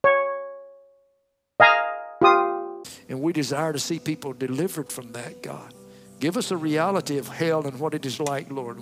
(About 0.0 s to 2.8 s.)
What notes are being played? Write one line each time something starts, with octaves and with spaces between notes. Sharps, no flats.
C#5
D#5 F5 G#5 A#5
F4 G4 D#6